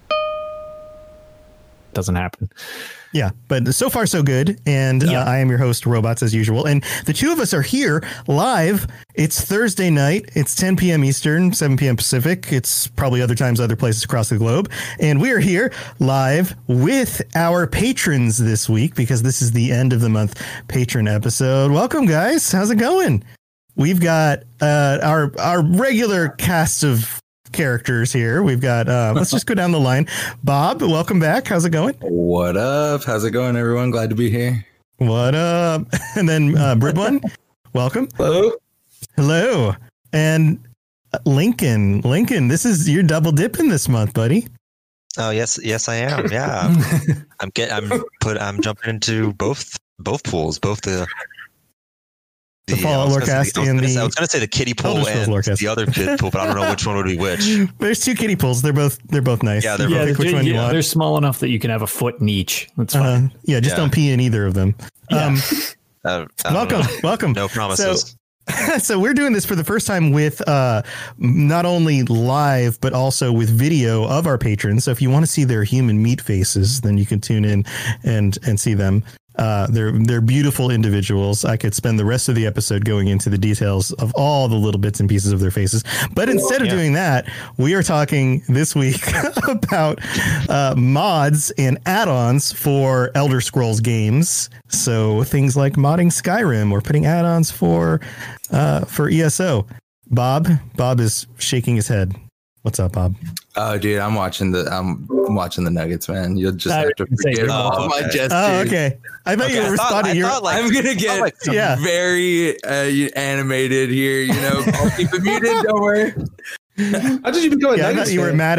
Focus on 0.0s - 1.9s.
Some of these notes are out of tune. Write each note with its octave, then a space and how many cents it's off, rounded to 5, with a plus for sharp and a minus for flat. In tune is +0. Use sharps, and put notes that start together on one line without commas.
D#5 -20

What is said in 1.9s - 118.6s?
doesn't happen. Yeah, but so far so good. And Yeah. uh, I am your host, Robots, as usual. And the two of us are here live. It's Thursday night. It's 10 p.m. Eastern, 7 p.m. Pacific. It's probably other times, other places across the globe. And we are here live with our patrons this week because this is the end of the month patron episode. Welcome, guys. How's it going? We've got uh, our our regular cast of characters here. We've got uh, let's just go down the line. Bob, welcome back. How's it going? What up? How's it going, everyone? Glad to be here. What up? And then uh, Bridwin, welcome. Hello. Hello. And uh, Lincoln, Lincoln, this is your double dipping this month, buddy. Oh yes, yes I am. Yeah, I'm get. I'm put. I'm jumping into both both pools, both the. The I Fallout was Lorecast I was and gonna say- the I was going to say the kiddie pool and Lorecast. the other kid pool, but I don't know which one would be which. There's two kiddie pools. They're both they're both nice. Yeah, they're You both- pick which they're, one you yeah, want. they're small enough that you can have a foot in each. That's Uh, fine. yeah, just Yeah. don't pee in either of them. Yeah. Um, Uh, I welcome, know. welcome. No promises. so we're doing this for the first time with uh, not only live but also with video of our patrons. So if you want to see their human meat faces, then you can tune in and and see them. Uh, they're they're beautiful individuals. I could spend the rest of the episode going into the details of all the little bits and pieces of their faces, but instead of Yeah. doing that, we are talking this week about uh, mods and add-ons for Elder Scrolls games. So things like modding Skyrim or putting add-ons for uh, for ESO. Bob, Bob is shaking his head. What's up, Bob? Oh, dude, I'm watching the I'm watching the Nuggets, man. You'll just I have to was gonna forget oh, all my okay. gestures. Oh, okay. I thought you Okay, were responding. I You're- thought, like, I'm gonna get like, Yeah. very uh, animated here. You know, I'll keep it muted. Don't worry. I just even go. yeah, I thought you were mad